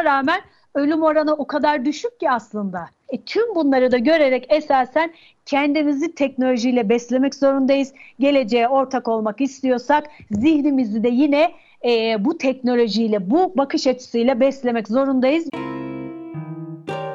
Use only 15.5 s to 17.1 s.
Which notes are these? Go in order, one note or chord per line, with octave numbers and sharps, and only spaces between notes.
C#2 C4 E4 F4 A#4
D#3 E3
D#3 G4 A#4 C#5 D5 C6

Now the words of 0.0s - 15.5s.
rağmen ölüm oranı o kadar düşük ki aslında. E, tüm bunları da görerek esasen kendimizi teknolojiyle beslemek zorundayız. Geleceğe ortak olmak istiyorsak zihnimizi de yine e, bu teknolojiyle, bu bakış açısıyla beslemek zorundayız.